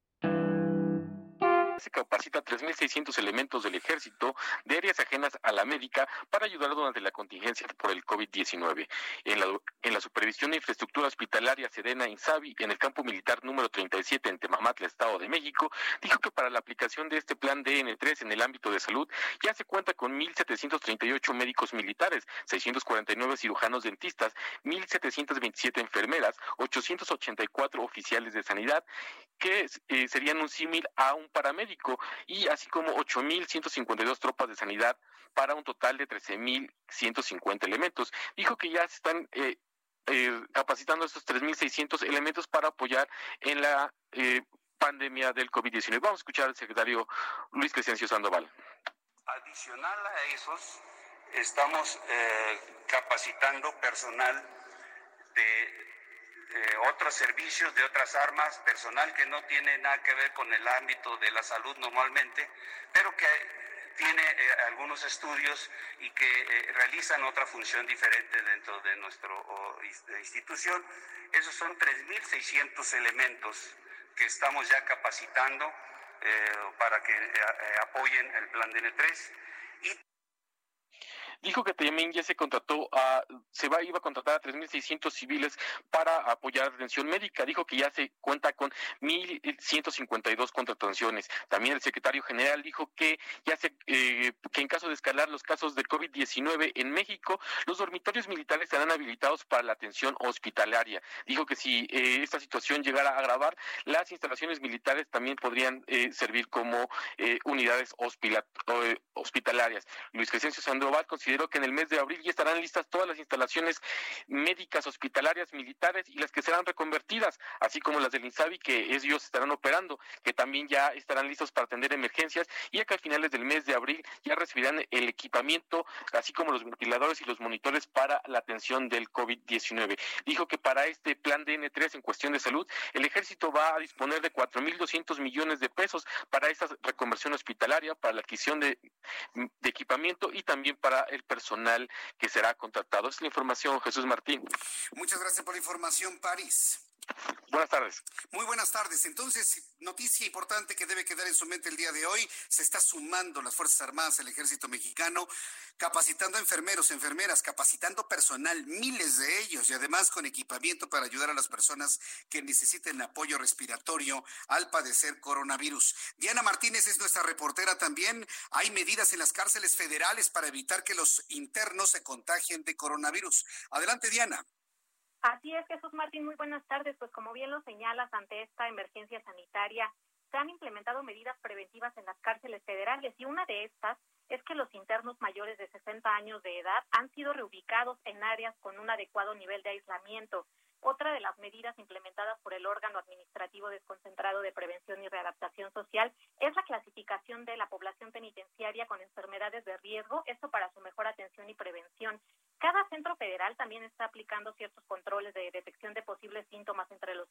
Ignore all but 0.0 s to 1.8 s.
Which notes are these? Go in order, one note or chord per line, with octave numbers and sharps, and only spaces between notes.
G2 E3
F4 G4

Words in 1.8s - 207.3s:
se capacita a 3.600 elementos del ejército de áreas ajenas a la médica para ayudar durante la contingencia por el COVID-19. En la, en la supervisión de infraestructura hospitalaria Sedena Insabi, en el campo militar número 37 en Temamatla, Estado de México, dijo que para la aplicación de este plan DN3 en el ámbito de salud ya se cuenta con 1.738 médicos militares, 649 cirujanos dentistas, 1.700 27 enfermeras, 884 oficiales de sanidad, que eh, serían un símil a un paramédico, y así como 8.152 tropas de sanidad para un total de 13.150 elementos. Dijo que ya se están eh, eh, capacitando estos 3.600 elementos para apoyar en la pandemia del COVID-19. Vamos a escuchar al secretario Luis Crescencio Sandoval. Adicional a esos, estamos capacitando personal de otros servicios, de otras armas, personal que no tiene nada que ver con el ámbito de la salud normalmente, pero que tiene eh, algunos estudios y que eh, realizan otra función diferente dentro de nuestra institución. Esos son 3.600 elementos que estamos ya capacitando eh, para que apoyen el plan DN3 dijo que también ya se contrató a, se va, iba a contratar a 3.600 civiles para apoyar atención médica. Dijo que ya se cuenta con 1.152 contrataciones. También el secretario general dijo que ya se, eh, que en caso de escalar los casos de COVID-19 en México, los dormitorios militares serán habilitados para la atención hospitalaria. Dijo que si eh, esta situación llegara a agravar, las instalaciones militares también podrían eh, servir como unidades hospitalarias. Luis Crescencio Sandoval considera que en el mes de abril ya estarán listas todas las instalaciones médicas hospitalarias militares y las que serán reconvertidas, así como las del INSABI que ellos estarán operando, que también ya estarán listos para atender emergencias y ya que a finales del mes de abril ya recibirán el equipamiento, así como los ventiladores y los monitores para la atención del COVID-19. Dijo que para este plan DN3 en cuestión de salud, el ejército va a disponer de 4.200 millones de pesos para esta reconversión hospitalaria, para la adquisición de equipamiento y también para el personal que será contratado. Es la información, Jesús Martín. Muchas gracias por la información, París. Buenas tardes. Muy buenas tardes. Entonces, noticia importante que debe quedar en su mente el día de hoy, se está sumando las Fuerzas Armadas, el Ejército Mexicano, capacitando enfermeros, enfermeras, capacitando personal, miles de ellos, y además con equipamiento para ayudar a las personas que necesiten apoyo respiratorio al padecer coronavirus. Diana Martínez es nuestra reportera también. Hay medidas en las cárceles federales para evitar que los internos se contagien de coronavirus. Adelante, Diana. Así es, Jesús Martín, muy buenas tardes. Pues como bien lo señalas, ante esta emergencia sanitaria se han implementado medidas preventivas en las cárceles federales y una de estas es que los internos mayores de 60 años de edad han sido reubicados en áreas con un adecuado nivel de aislamiento. Otra de las medidas implementadas por el órgano administrativo desconcentrado de prevención y readaptación social es la clasificación de la población penitenciaria con enfermedades de riesgo, esto para su mejor atención y prevención. Cada centro federal también está aplicando ciertos controles de detección de posibles síntomas entre los